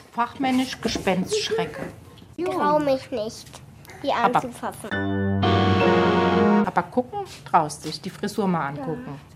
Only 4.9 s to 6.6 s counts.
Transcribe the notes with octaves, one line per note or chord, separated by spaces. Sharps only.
G2 G3 F#6 A6
F#2 A2 A#3 F4 F#4 F#5 D6
F3 G#3 A#4 C#5 E7